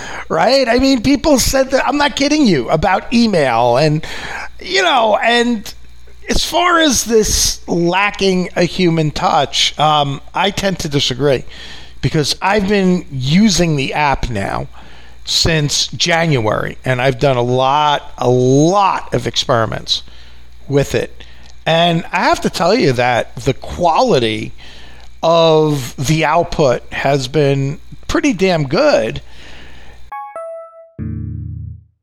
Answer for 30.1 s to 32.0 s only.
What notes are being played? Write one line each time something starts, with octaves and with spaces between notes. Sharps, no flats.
G#5 C#6
E5
E2 A2 D3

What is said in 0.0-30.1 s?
right? I mean, people said that. I'm not kidding you about email, and you know, and as far as this lacking a human touch, um, I tend to disagree because I've been using the app now since January, and I've done a lot, a lot of experiments with it. And I have to tell you that the quality of the output has been pretty damn good.